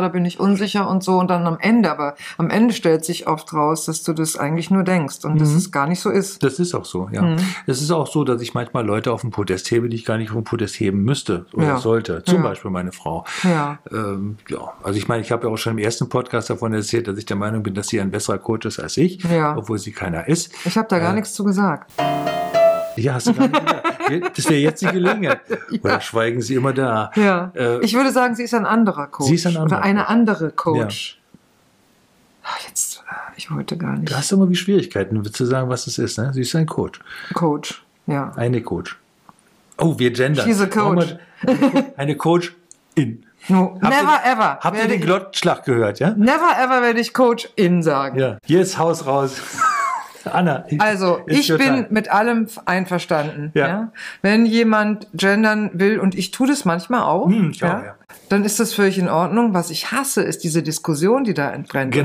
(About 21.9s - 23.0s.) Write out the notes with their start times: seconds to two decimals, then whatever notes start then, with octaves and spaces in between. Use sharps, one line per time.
21.98 F2 D3 F#3 D#5 F5
22.26 D#5 F5
22.54 D5 E5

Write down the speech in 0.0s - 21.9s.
ja. da bin ich unsicher und so. Und dann am Ende, aber am Ende stellt sich oft raus, dass du das eigentlich nur denkst und Mhm. dass es gar nicht so ist. Das ist auch so, ja. Mhm. Es ist auch so, dass ich manchmal Leute auf den Podest hebe, die ich gar nicht auf den Podest heben müsste oder Ja. sollte. Zum Ja. Beispiel meine Frau. Ja. Ähm, ja, also ich meine, ich habe ja auch schon im ersten Podcast davon erzählt, dass ich der Meinung bin, dass sie ein besserer Coach ist als ich, Ja. obwohl sie keiner ist. Ich habe da gar Äh, nichts zu gesagt.